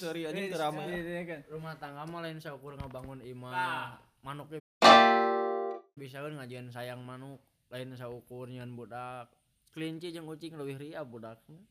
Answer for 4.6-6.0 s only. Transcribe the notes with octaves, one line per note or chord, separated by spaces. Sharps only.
A#3 F4 G4 D5 E5